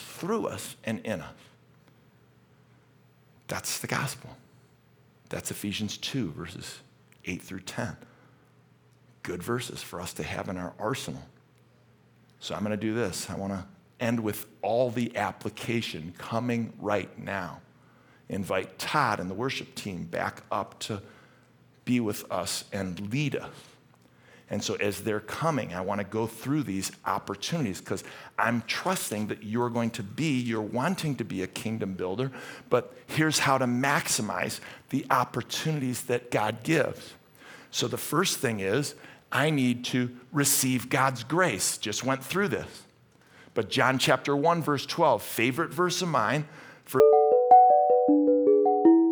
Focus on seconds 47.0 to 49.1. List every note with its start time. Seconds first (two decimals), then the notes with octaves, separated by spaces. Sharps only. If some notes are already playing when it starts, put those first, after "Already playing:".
Already playing: A4 D5
47.13 F#5
47.32 B4
47.51 F#5
47.70 D5
47.90 B4
48.08 D4
48.27 B4
48.47 G#4
48.66 F#5
48.85 E4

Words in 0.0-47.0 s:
through us and in us. That's the gospel. That's Ephesians 2, verses 8 through 10. Good verses for us to have in our arsenal. So I'm going to do this. I want to end with all the application coming right now. Invite Todd and the worship team back up to be with us and lead us. And so, as they're coming, I want to go through these opportunities because I'm trusting that you're going to be, you're wanting to be a kingdom builder, but here's how to maximize the opportunities that God gives. So, the first thing is, I need to receive God's grace. Just went through this. But John chapter 1, verse 12, favorite verse of mine, for